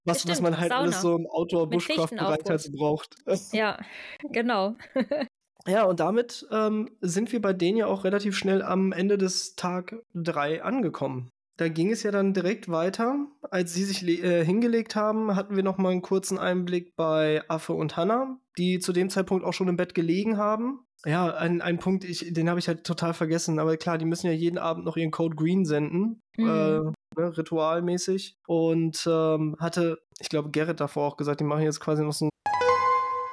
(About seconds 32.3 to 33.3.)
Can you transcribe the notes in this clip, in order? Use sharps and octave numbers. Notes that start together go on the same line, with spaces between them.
G#5
B5
B4
C6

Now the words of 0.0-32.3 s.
Was, was man halt Sauna. alles so im Outdoor-Bushcraft-Bereich halt braucht. ja, genau. ja, und damit ähm, sind wir bei denen ja auch relativ schnell am Ende des Tag 3 angekommen. Da ging es ja dann direkt weiter. Als sie sich äh, hingelegt haben, hatten wir noch mal einen kurzen Einblick bei Affe und Hannah, die zu dem Zeitpunkt auch schon im Bett gelegen haben. Ja, ein, ein Punkt, ich, den habe ich halt total vergessen. Aber klar, die müssen ja jeden Abend noch ihren Code Green senden, mhm. äh, ne, ritualmäßig. Und ähm, hatte, ich glaube, Gerrit davor auch gesagt, die machen jetzt quasi noch so,